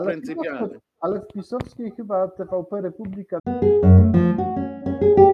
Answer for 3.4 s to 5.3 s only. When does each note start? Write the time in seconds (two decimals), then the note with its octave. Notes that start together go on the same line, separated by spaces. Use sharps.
3.46 B3
3.62 G#4
3.83 F#2
3.98 A3
4.14 F3
4.38 F#4
4.56 C#4
4.86 C#4
5.01 G#4
5.17 G4